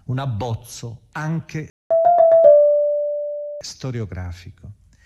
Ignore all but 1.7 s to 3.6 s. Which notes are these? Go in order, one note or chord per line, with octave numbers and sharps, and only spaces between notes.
E5
F5
E5
E5
D5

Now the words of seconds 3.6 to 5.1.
storiografico.